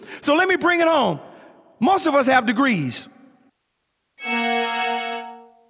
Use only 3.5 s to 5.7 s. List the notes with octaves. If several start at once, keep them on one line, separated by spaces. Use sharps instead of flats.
A#3 F#5 E6 G#6 C#7